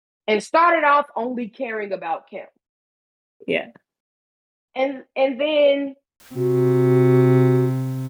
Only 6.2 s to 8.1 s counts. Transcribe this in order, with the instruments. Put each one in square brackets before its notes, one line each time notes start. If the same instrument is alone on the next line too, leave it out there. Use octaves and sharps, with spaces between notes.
[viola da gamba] C3 [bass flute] F#4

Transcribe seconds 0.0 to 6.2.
and started off only caring about Kim. Yeah. And and then